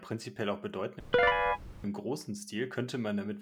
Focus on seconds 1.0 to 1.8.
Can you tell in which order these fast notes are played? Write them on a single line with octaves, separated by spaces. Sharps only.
B4 F5 D5 B5 G#5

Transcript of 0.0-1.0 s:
prinzipiell auch bedeuten,